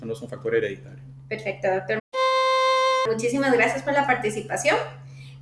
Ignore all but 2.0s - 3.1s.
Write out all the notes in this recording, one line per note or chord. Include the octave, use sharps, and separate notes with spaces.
C5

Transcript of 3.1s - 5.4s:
Muchísimas gracias por la participación.